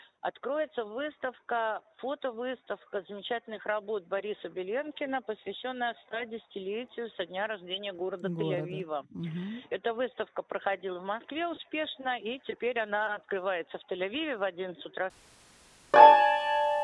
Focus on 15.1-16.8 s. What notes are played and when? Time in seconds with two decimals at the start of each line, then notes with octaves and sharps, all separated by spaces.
15.94 D5 G#5 A5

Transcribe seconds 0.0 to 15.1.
откроется выставка, фотовыставка замечательных работ Бориса Беленкина, посвященная 110-летию со дня рождения города, Города. Тель-Авива. Мгм. Эта выставка проходила в Москве успешно, и теперь она открывается в Тель-Авиве в 11 утра